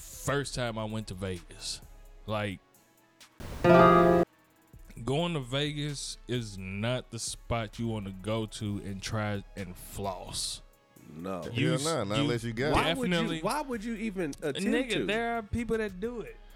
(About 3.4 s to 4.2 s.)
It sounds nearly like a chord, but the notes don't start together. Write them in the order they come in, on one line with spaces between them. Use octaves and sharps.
F3 E4 G4 G#4